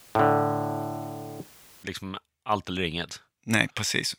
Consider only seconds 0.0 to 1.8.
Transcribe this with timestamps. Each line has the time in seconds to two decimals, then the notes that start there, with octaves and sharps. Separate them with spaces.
0.15 A2 D3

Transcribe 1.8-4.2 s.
liksom allt eller inget. Nej, precis.